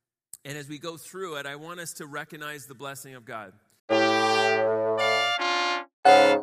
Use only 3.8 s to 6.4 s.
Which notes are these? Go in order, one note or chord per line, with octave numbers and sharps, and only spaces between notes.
A2 G4
D5 F5
C#4 D4 F4
G#2 C#3 A4 B4 F5 F#5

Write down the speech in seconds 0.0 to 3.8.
And as we go through it, I want us to recognize the blessing of God.